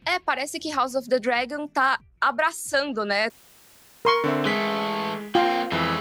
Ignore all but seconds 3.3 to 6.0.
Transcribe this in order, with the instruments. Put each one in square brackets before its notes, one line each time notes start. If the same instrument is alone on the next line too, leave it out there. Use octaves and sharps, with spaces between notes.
[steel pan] A#4 C6 C#6
[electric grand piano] D3 C4 E5
[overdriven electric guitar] E3 A3 [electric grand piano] G#3 B6
[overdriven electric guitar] A#3 C4 [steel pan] F4 [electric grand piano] G5
[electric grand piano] F2 E3 [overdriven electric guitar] G#3 E5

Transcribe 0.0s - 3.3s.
É, parece que House of the Dragon tá abraçando, né?